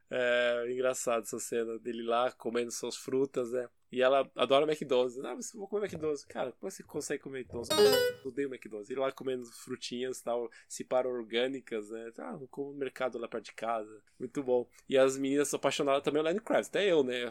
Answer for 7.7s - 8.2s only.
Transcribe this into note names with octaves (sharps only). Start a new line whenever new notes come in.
D#4
G#3
C4
B4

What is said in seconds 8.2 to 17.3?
Eu odeio McDonald's. E lá comendo frutinhas tal, se para orgânicas, né? Ah, vou comer no mercado lá perto de casa. Muito bom. E as meninas são apaixonadas também pelo Lenny Kravitz. Até eu, né?